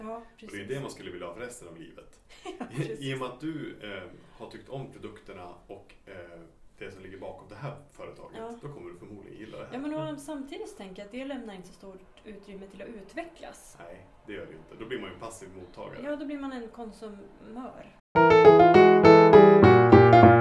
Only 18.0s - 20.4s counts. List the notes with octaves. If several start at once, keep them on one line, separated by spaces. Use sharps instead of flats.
E3 A#4
A4
E3 G#4
F4
G#3 F#4
E3 A4
G3 G#4
A#2 F#4
A#2 G4
F4
A#2 F4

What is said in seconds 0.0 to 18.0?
Ja, och det är det man skulle vilja ha för resten av livet. ja, I och med att du eh, har tyckt om produkterna och eh, det som ligger bakom det här företaget, Ja. då kommer du förmodligen gilla det här. Ja, men och samtidigt tänker jag att det lämnar inte så stort utrymme till att utvecklas. Nej, det gör det inte. Då blir man ju en passiv mottagare. Ja, då blir man en konsumör.